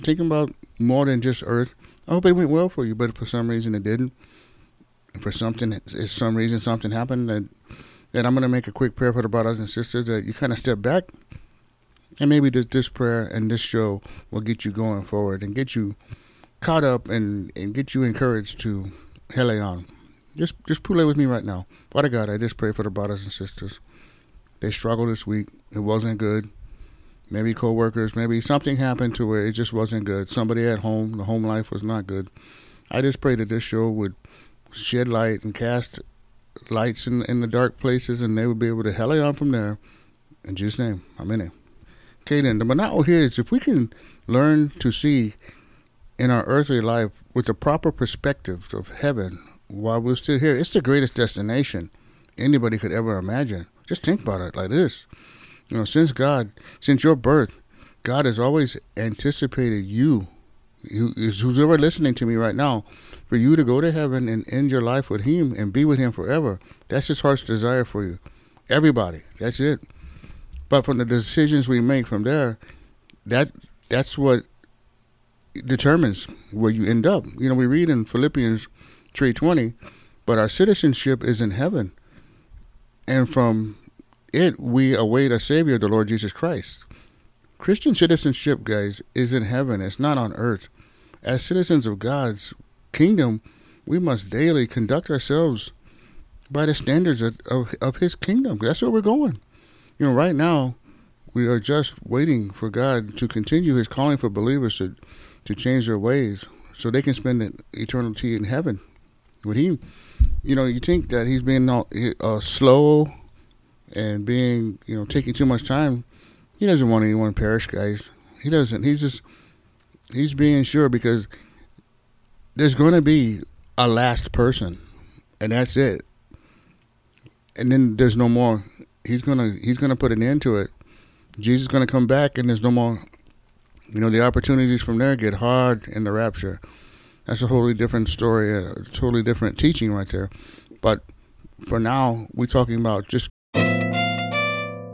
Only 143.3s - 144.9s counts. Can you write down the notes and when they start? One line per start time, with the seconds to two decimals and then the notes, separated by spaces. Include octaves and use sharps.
143.54 A2 F3 B3 E5
143.93 F5
144.32 D5